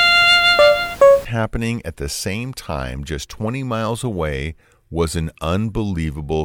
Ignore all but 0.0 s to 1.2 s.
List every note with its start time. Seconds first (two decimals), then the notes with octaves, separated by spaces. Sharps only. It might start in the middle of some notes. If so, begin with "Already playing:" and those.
Already playing: F5
0.59 D5
1.01 C#5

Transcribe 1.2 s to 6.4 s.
happening at the same time just 20 miles away was an unbelievable